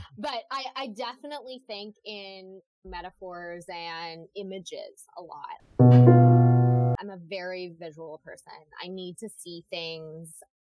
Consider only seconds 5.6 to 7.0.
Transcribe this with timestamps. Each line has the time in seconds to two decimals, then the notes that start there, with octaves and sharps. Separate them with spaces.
5.79 B2
6.07 F4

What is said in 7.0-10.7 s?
I'm a very visual person. I need to see things